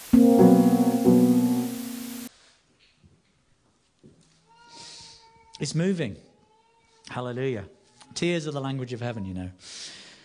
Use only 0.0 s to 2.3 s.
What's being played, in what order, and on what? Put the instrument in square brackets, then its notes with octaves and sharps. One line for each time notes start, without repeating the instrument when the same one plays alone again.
[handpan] A#3 C4
[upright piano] B2 F#3 B3
B2 F#3 B3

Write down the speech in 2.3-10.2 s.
It's moving. Hallelujah. Tears are the language of heaven, you know.